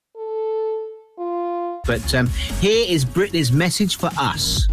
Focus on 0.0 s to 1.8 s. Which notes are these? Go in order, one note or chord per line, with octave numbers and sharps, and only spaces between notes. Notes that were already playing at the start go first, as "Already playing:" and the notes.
A4
F4